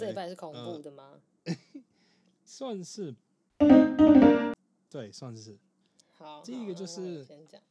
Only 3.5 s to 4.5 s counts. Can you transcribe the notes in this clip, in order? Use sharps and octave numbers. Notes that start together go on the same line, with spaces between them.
D4
C4 D#4
D#4
D4
C4
A#3 D4